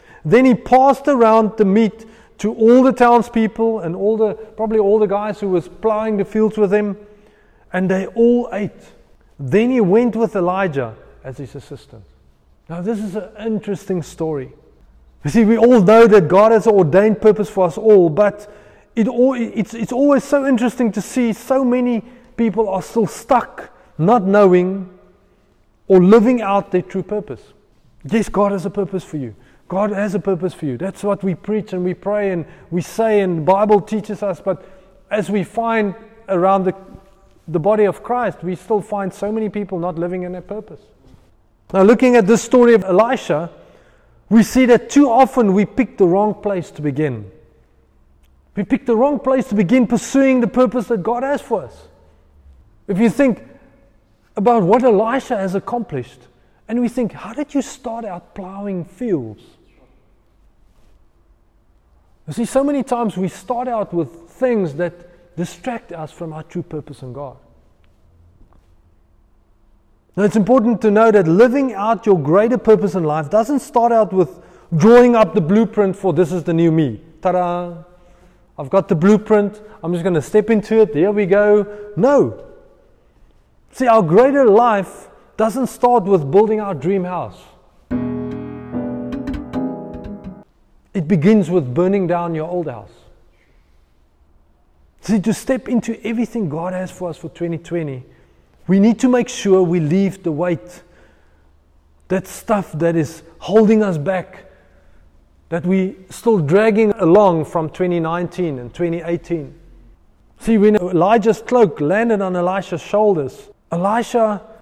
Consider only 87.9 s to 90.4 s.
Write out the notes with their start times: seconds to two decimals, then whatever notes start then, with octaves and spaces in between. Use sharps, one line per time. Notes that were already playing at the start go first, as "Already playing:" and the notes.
87.91 E2 B2 G#3 C#4
88.31 D4
88.72 C2 B2 G#3 B3 D4
89.12 C#4
89.27 C#4
89.33 D4
89.53 E3 G3 B3 C4 D#4 G#4
89.94 B3
90.04 G#3
90.24 F#3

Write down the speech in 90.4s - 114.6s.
it begins with burning down your old house. See, to step into everything God has for us for 2020, we need to make sure we leave the weight, that stuff that is holding us back, that we still dragging along from 2019 and 2018. See, when Elijah's cloak landed on Elisha's shoulders, Elisha